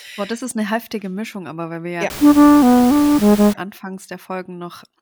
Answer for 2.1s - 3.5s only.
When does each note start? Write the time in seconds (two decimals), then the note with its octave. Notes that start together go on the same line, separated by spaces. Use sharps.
2.21 D4
2.35 D4
2.62 B3
2.91 D4
3.20 G#3
3.38 G#3